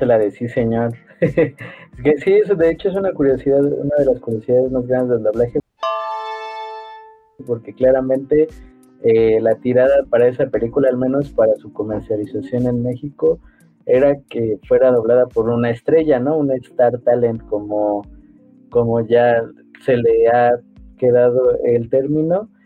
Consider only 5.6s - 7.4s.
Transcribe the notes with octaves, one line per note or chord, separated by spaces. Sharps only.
A4 E5 A5 C6 D6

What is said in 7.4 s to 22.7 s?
porque claramente eh, la tirada para esa película, al menos para su comercialización en México, era que fuera doblada por una estrella, ¿no? Una Star Talent, como, como ya se le ha quedado el término.